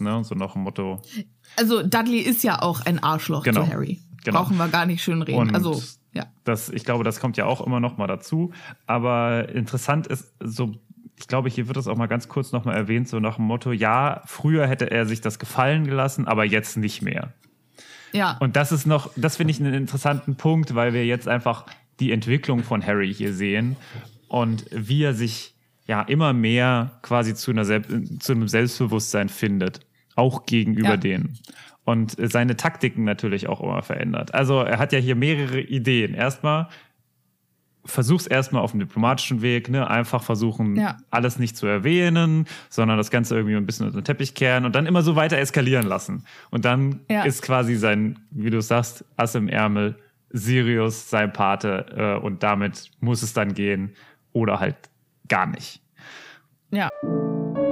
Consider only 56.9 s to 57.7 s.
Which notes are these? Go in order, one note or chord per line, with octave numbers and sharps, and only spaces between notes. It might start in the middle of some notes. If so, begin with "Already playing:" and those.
Already playing: D5
C#3 E3 A3
B3 D4 C#5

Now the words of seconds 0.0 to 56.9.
ne? So nach dem Motto. Also Dudley ist ja auch ein Arschloch Genau. zu Harry. Genau. Brauchen wir gar nicht schön reden. Und also, ja. Das, ich glaube, das kommt ja auch immer noch mal dazu. Aber interessant ist so, ich glaube, hier wird das auch mal ganz kurz noch mal erwähnt, so nach dem Motto, ja, früher hätte er sich das gefallen gelassen, aber jetzt nicht mehr. Ja. Und das ist noch, das finde ich einen interessanten Punkt, weil wir jetzt einfach die Entwicklung von Harry hier sehen und wie er sich ja immer mehr quasi zu, einer Sel zu einem Selbstbewusstsein findet, auch gegenüber Ja. denen. Und seine Taktiken natürlich auch immer verändert. Also er hat ja hier mehrere Ideen. Erstmal versuch's erstmal auf dem diplomatischen Weg, ne, einfach versuchen, Ja. alles nicht zu erwähnen, sondern das Ganze irgendwie ein bisschen unter den Teppich kehren und dann immer so weiter eskalieren lassen. Und dann Ja. ist quasi sein, wie du sagst, Ass im Ärmel, Sirius sein Pate äh, und damit muss es dann gehen oder halt gar nicht. ja.